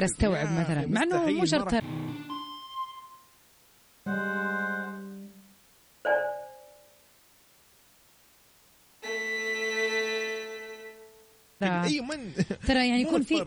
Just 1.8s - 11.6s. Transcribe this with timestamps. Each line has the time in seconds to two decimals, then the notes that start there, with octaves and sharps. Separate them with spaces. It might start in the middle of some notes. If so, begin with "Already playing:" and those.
1.81 B2 D#3
2.08 D4
2.30 C6
4.06 G3 G#3 C5 F#5
6.05 C5 D5 G#5
9.02 A3 B6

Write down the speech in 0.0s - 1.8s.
أستوعب مثلاً. مع إنه مو شرط ترى.